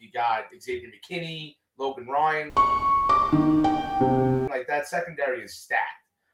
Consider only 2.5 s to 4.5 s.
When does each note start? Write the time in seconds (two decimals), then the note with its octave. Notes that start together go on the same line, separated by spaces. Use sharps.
2.57 C#6
3.09 D6
3.32 D#3
3.64 G5
4.01 C3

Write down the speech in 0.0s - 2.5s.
You got Xavier McKinney, Logan Ryan.